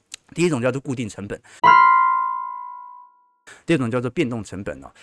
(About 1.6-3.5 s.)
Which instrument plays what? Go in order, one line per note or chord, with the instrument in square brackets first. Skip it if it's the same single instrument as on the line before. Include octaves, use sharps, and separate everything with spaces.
[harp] B5 C6 F6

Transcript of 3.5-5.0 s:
第二种叫做变动成本哦。